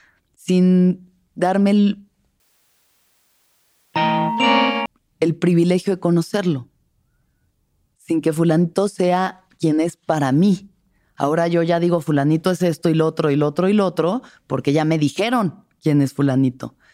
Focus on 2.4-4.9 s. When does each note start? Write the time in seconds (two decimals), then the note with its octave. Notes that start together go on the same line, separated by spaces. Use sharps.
3.96 E3 A3 D#5 G5 A#5
4.40 A3 A#3 C4 C#4 D5 D7 F7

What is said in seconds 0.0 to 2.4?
sin darme el,